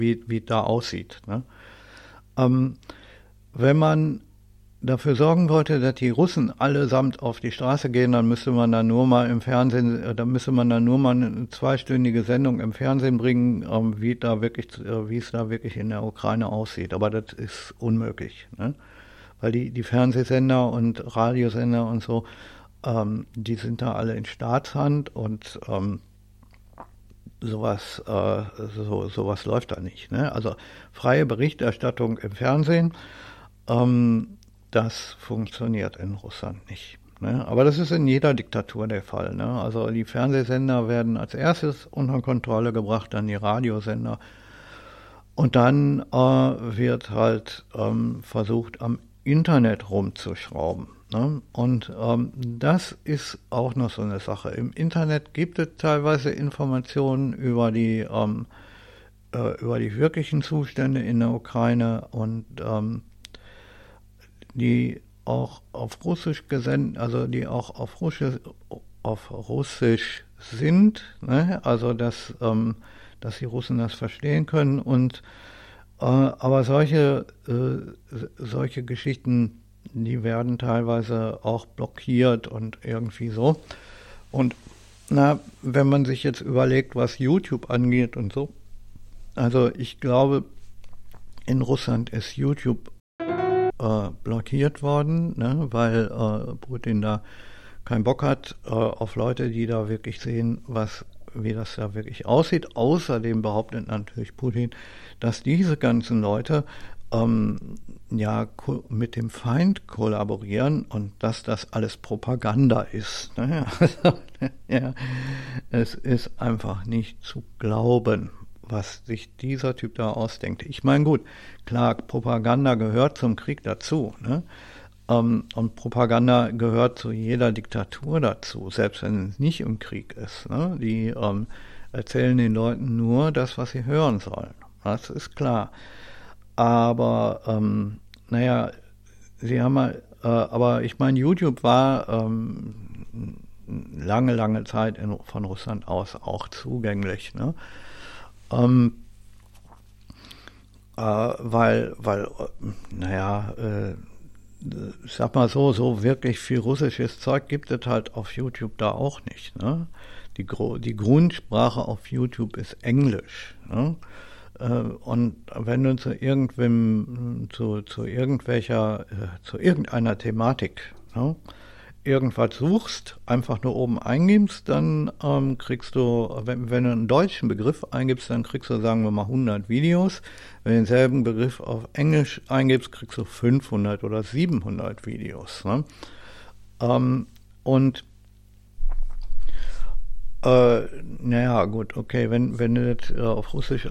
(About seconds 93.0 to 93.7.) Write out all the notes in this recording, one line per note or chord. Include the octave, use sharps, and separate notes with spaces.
E4
A2 E3 F4
F#4
F#4